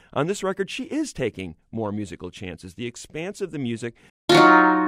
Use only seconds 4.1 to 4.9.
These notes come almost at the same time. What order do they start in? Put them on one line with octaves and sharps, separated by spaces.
F4 F#4 F#3 D#4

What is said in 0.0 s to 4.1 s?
On this record, she is taking more musical chances. The expanse of the music,